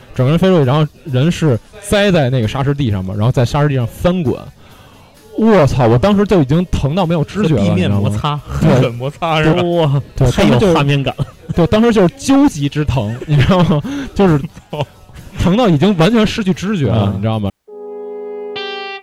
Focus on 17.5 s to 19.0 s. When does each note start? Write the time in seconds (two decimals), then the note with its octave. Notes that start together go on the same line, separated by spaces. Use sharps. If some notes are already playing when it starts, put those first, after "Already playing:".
17.69 G3 B3 G#4
18.56 G4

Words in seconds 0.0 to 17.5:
整个人飞出去，然后人是栽在那个沙石地上嘛，然后在沙石地上翻滚。我操！我当时就已经疼到没有知觉了，地面你知道吗摩擦，对摩擦是吧？哇，对，太有画面感了，对，当时就是究极之疼， 你知道吗？就是疼到已经完全失去知觉了，嗯你知道吗？